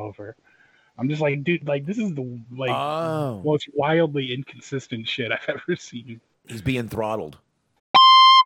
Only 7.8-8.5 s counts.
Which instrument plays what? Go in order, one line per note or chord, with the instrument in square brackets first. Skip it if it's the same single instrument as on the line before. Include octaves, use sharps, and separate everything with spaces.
[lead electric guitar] C6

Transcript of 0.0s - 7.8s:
over. I'm just like, dude, like this is the like Oh. most wildly inconsistent shit I've ever seen. He's being throttled.